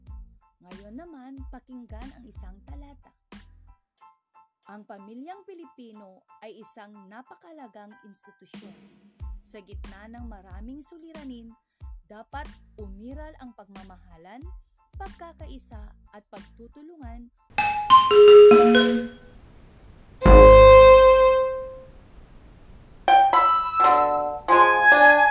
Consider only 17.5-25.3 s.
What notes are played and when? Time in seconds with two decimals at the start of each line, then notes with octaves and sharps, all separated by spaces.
17.58 G#5
17.90 C6
18.11 G#4
18.28 G#4
18.51 A#3
18.75 B4
20.26 G#1 C5
23.08 G5
23.33 B5 E6
23.80 B2 D3
24.48 F3 G#3 G#5
24.92 D4